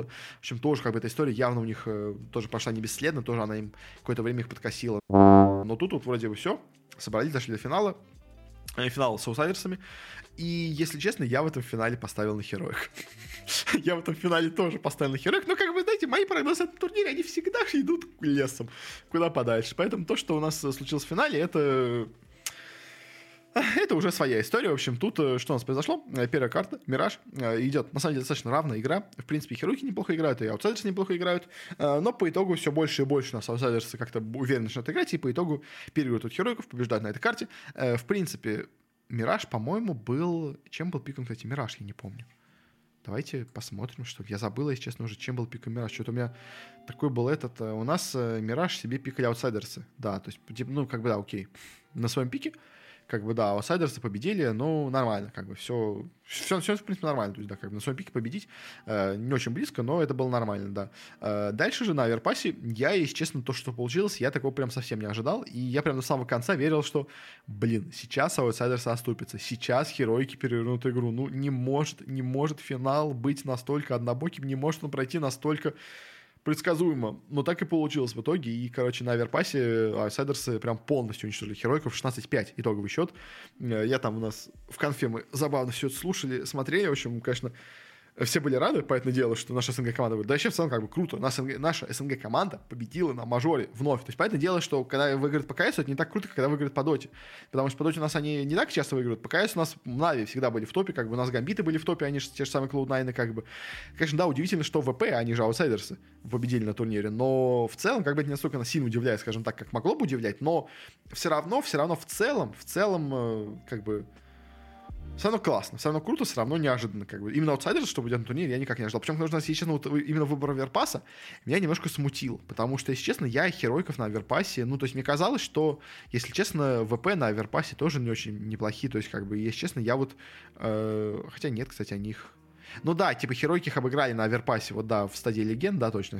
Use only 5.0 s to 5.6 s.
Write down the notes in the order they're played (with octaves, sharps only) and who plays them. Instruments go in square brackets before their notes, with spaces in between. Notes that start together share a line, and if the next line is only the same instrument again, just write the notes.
[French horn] G2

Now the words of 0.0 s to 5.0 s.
В общем, тоже как бы эта история явно у них э, тоже пошла не бесследно, тоже она им какое-то время их подкосила.